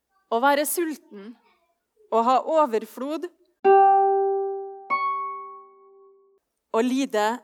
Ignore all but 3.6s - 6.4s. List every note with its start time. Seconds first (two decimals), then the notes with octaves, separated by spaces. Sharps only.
3.64 G4
4.90 C#6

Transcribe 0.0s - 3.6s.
å være sulten, å ha overflod